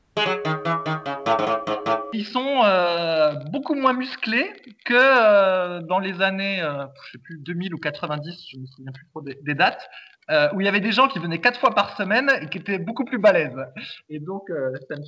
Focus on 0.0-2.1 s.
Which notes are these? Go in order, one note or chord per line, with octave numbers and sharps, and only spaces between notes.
G#3
F#3
D#3
E3
D#3
C#3
A2
G#2
A2
G#2
A2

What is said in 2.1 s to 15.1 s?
ils sont euh, beaucoup moins musclés que euh, dans les années, euh, je sais plus, 2000 ou 90, je me souviens plus trop des, dates, euh, où il y avait des gens qui venaient quatre fois par semaine et qui étaient beaucoup plus balèzes. Et donc, ça me